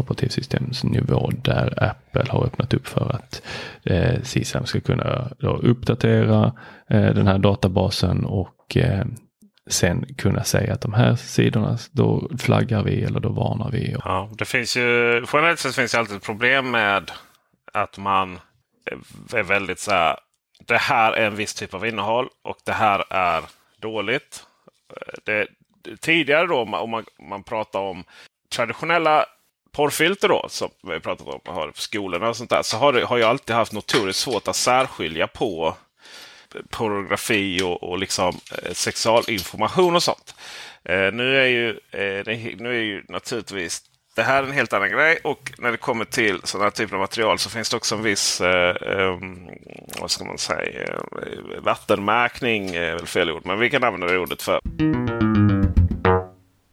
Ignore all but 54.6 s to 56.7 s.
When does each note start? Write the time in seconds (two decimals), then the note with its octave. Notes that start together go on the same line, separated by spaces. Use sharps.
54.65 E3
54.79 D#3
54.93 B2
55.07 A#2
55.20 A2
55.35 G#2
55.49 G2
55.63 F2
55.77 F2
55.91 F2
56.05 F#2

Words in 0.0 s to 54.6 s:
operativsystemsnivå där Apple har öppnat upp för att eh, CSAM ska kunna då uppdatera eh, den här databasen och eh, sen kunna säga att de här sidorna, då flaggar vi eller då varnar vi. Ja, det finns ju, generellt sett finns det alltid ett problem med att man är väldigt så här. Det här är en viss typ av innehåll och det här är dåligt. Eh, det, tidigare då om man, man pratar om traditionella porrfilter då som vi pratat om har på skolorna och sånt där. Så har, det, har jag alltid haft notoriskt svårt att särskilja på pornografi och, och liksom eh, sexualinformation och sånt. Eh, nu, är ju, eh, det, nu är ju naturligtvis det här är en helt annan grej och när det kommer till sådana här typer av material så finns det också en viss eh, um, vad ska man säga, eh, vattenmärkning eh, är väl fel ord, men vi kan använda det ordet för,